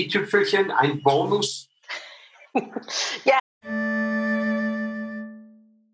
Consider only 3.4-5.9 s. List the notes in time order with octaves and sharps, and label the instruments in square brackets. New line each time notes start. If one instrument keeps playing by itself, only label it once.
[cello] A3 D5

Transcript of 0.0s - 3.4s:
i-Tüpfelchen, ein Bonus? Ja,